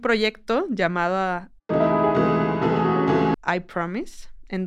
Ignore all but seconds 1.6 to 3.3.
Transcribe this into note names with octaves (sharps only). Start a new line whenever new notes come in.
C#2 C3 E3 A3 D#4
E4
G#4
G#4
C#2 C3 E3 A3
C#2 C3 E3 A3 A4
G#4
F#4
C#4
C#2 C3 E3 A3